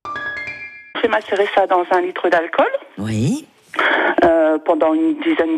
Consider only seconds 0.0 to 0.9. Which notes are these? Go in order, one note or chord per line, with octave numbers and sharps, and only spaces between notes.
D6
G#6
G#6
C7
D7